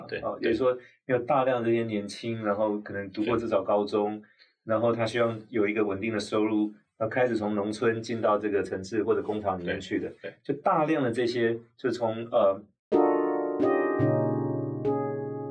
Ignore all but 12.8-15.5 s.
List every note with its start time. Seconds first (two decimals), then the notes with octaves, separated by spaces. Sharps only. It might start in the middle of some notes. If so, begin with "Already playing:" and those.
12.92 D4 F4 F#4 A4 A#4 D#5
13.60 C#4 D#4 F4 G4 D#5
13.99 A#2 C#3 C#4 D#4
14.85 C#4 G#4